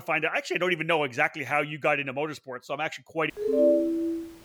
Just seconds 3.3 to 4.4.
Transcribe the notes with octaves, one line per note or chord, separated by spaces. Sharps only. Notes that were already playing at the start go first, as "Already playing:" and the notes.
G#4
A4
C4
D5
E4